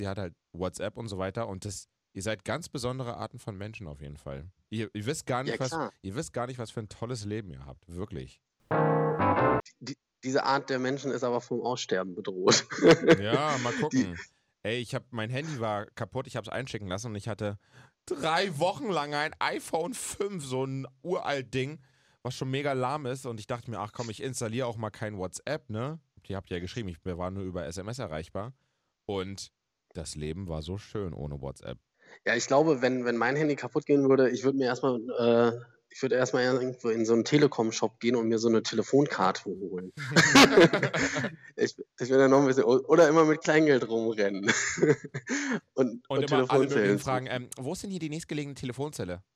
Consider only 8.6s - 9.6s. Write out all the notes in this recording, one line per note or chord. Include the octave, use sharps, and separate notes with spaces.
D#3 F3 A3 C#4
G2 B3 C4 E4 C#5 G#5
B1 C3 F#3 D4 F4 C5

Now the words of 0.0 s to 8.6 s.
Sie hat halt WhatsApp und so weiter und das ihr seid ganz besondere Arten von Menschen auf jeden Fall. Ihr, ihr wisst gar nicht, ja, was ihr wisst gar nicht, was für ein tolles Leben ihr habt, wirklich